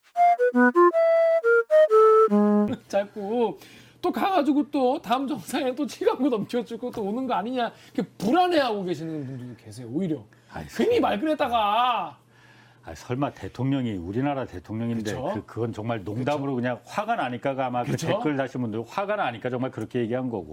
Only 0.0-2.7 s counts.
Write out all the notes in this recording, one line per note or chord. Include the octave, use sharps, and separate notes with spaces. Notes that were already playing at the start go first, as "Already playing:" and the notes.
F5
B4
B3
F4
E5
A#4
D#5
A4
G#3